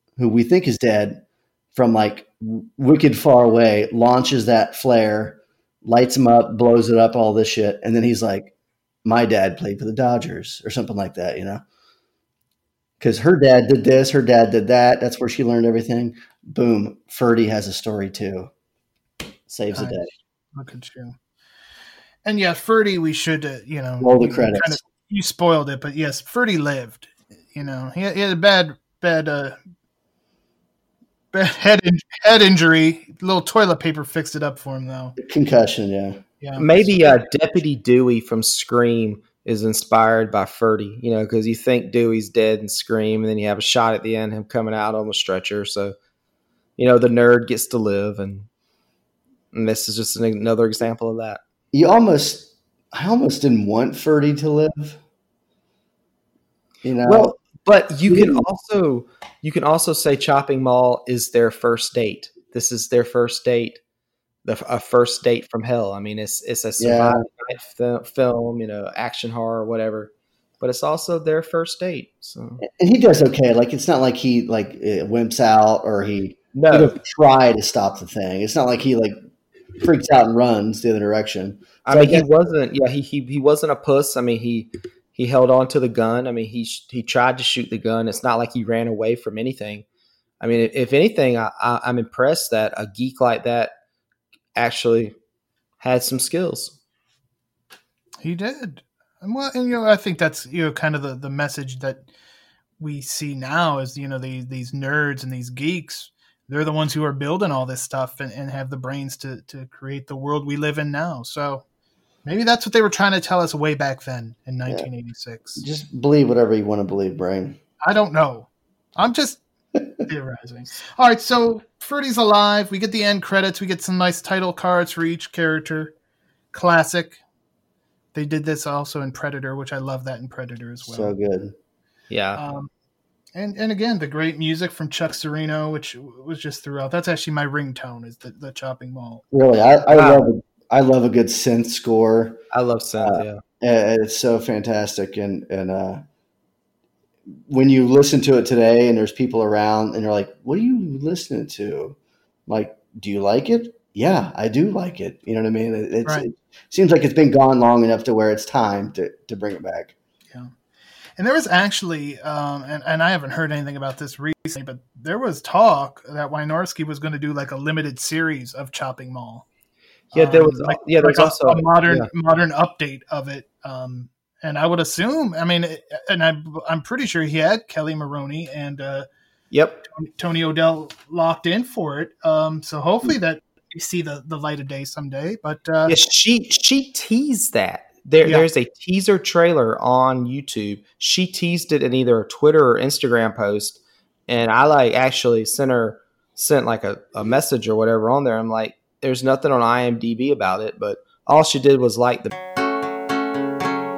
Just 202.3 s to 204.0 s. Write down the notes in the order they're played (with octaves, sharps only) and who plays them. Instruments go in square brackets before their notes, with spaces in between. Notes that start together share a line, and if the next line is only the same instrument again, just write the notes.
[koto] F#3
A3 C#4 F#4
F#3
A3 C#4 F#4
C#3
F#3 A3 C#4